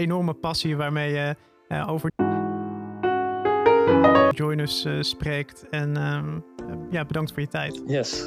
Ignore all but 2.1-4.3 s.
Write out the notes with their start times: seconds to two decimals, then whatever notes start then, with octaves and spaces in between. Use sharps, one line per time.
2.19 G#2 E3 F#4
3.03 F#4
3.45 G#4
3.66 A#4
3.87 F#2 E3 B4
4.04 D#5
4.15 C#5